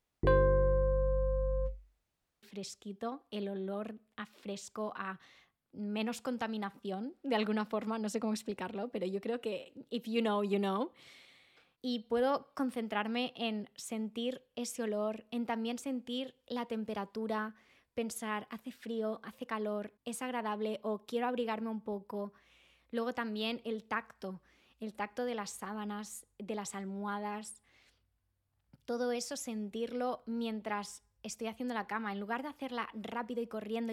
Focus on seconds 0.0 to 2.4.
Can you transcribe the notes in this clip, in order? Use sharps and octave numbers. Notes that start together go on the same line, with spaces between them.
G1 C5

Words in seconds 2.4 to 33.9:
fresquito, el olor a fresco, a menos contaminación, de alguna forma, no sé cómo explicarlo, pero yo creo que if you know, you know. Y puedo concentrarme en sentir ese olor, en también sentir la temperatura, pensar, hace frío, hace calor, es agradable o quiero abrigarme un poco. Luego también el tacto, el tacto de las sábanas, de las almohadas, todo eso sentirlo mientras estoy haciendo la cama. En lugar de hacerla rápido y corriendo